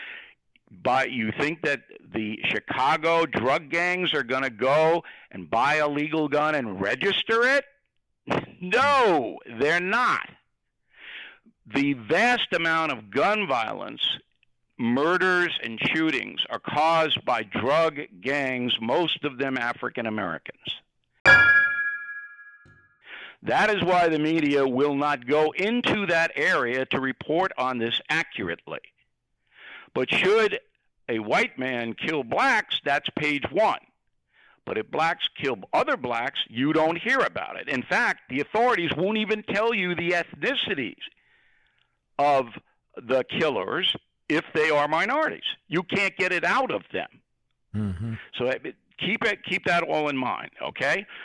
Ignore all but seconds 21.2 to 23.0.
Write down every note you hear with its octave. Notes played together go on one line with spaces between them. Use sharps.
F6 G#6 D7